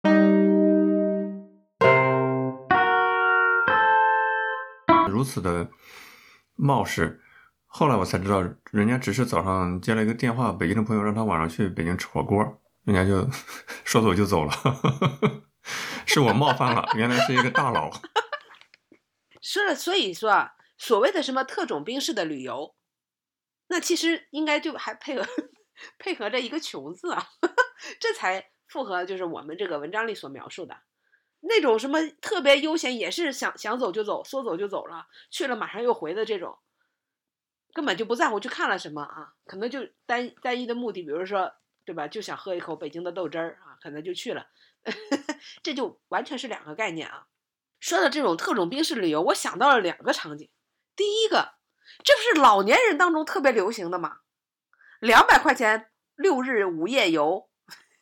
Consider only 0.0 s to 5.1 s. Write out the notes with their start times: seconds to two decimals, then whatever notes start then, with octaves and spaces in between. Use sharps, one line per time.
0.04 G3 D#4
1.81 C3 A#4 C5
2.71 F#4 A#4
3.68 A4 C5
4.89 E4 C#6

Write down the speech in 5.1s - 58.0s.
如此的冒失。后来我才知道，人家只是早上接了一个电话，北京的朋友让他晚上去北京吃火锅，人家就说走就走了，是我冒犯了，原来是一个大佬。说了，所以说啊，所谓的什么特种兵式的旅游，那其实应该就还配合配合着一个“穷”字啊，这才符合就是我们这个文章里所描述的那种什么特别悠闲，也是想想走就走，说走就走了，去了马上又回的这种，根本就不在乎去看了什么啊，可能就单单一的目的，比如说对吧？就想喝一口北京的豆汁儿啊，可能就去了，这就完全是两个概念啊。说到这种特种兵式旅游，我想到了两个场景。第一个，这不是老年人当中特别流行的吗？两百块钱六日五夜游，